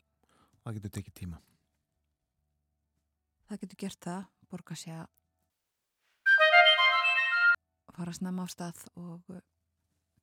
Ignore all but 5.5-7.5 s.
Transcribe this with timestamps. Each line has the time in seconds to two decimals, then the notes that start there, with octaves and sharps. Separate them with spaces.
6.26 G6
6.39 D#5
6.52 F5
6.65 G7
6.78 C6
6.92 E6
7.03 E7
7.17 A#6
7.31 F6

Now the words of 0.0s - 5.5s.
Það getur tekið tíma. það getur gert það, borga sér að